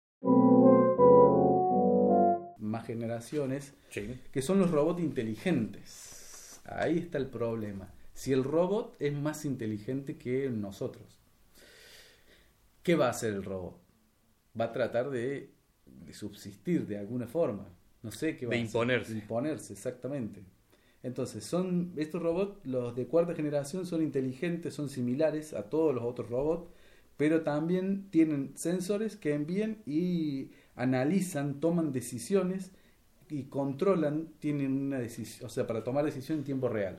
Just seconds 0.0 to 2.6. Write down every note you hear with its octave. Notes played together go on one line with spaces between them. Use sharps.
B2 F#3 A3 C4 B4
C5
F2 C#3 F#3 A3 C4 B4
F#4
G2 D3 F#3 B3
F4